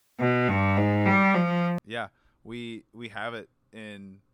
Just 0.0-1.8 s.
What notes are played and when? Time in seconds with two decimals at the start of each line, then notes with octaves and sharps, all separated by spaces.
0.20 B2
0.48 G2
0.77 G#2
1.06 G3
1.34 F3